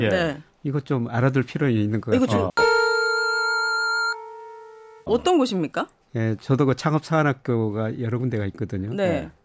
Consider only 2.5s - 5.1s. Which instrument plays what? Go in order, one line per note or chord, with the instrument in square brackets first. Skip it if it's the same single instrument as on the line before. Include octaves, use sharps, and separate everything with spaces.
[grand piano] A4 A#4 A#5 [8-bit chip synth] F6